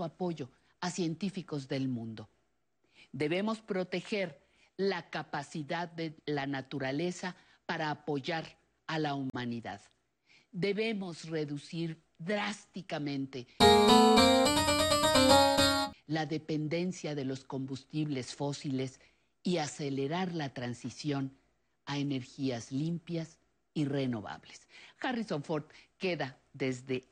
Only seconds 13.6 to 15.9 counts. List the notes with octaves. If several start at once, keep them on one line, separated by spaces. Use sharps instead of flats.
G#3 A#3
A3 B3
A#3 C4
D4
D#4
D4
D#4
D4
D#4
C4 D4
C#4 D#4
C#4 D#4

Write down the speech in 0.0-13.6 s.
apoyo a científicos del mundo. Debemos proteger la capacidad de la naturaleza para apoyar a la humanidad. Debemos reducir drásticamente